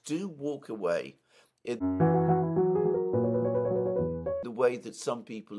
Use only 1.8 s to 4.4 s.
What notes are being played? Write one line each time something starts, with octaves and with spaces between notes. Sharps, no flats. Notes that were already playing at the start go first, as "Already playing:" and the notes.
Already playing: F#2
E3 F#4
F#4
E3 F#4
E4
F#3 F#4
G#4
F#3
A#4
A#2 B4
C#5
B4
F#3 C#5
B4
C#5
F#3 B4
C#5
E2 B4
C#5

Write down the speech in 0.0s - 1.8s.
do walk away in